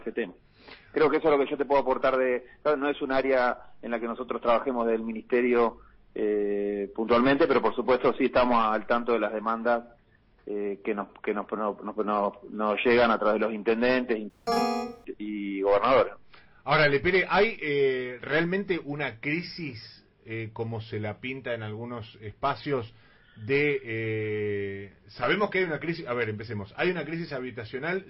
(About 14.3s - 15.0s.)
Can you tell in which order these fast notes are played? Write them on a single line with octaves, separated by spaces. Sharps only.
A#3 G#4 B3